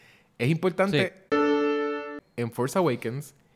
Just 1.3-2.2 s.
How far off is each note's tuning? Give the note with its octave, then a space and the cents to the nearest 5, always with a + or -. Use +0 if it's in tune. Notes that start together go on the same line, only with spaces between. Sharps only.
D4 -15 A4 +0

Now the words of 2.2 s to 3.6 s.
en Force Awakens